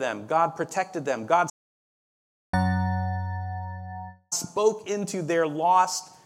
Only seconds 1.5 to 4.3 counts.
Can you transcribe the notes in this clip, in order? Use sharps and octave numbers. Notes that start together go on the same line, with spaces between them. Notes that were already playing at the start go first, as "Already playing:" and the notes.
F#2 F#5 A#5 A6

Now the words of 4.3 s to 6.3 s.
spoke into their lost